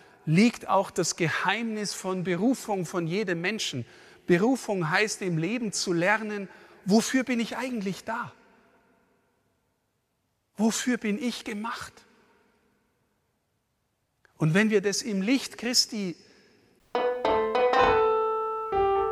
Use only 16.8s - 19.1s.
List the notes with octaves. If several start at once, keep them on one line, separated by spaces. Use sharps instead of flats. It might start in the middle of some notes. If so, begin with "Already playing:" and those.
B3
A3 C5
B3
C4
B4
B3 A4
G4
A4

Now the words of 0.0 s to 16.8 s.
liegt auch das Geheimnis von Berufung von jedem Menschen. Berufung heißt im Leben zu lernen, wofür bin ich eigentlich da? Wofür bin ich gemacht? Und wenn wir das im Licht Christi